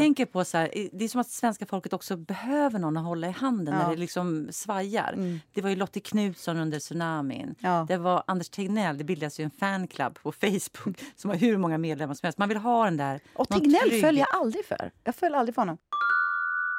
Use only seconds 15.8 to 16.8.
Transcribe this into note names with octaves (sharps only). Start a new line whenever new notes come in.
D6
F6
F#6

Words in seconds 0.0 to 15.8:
tänker på så här, det är som att svenska folket också behöver någon att hålla i handen Ja. när det liksom svajar. Mm. Det var ju Lottie Knutsson under tsunamin. Ja. Det var Anders Tegnell, det bildas ju en fanclub på Facebook som har hur många medlemmar som helst. Man vill ha den där... Och Tegnell trygg- följer jag aldrig för. Jag följer aldrig för honom.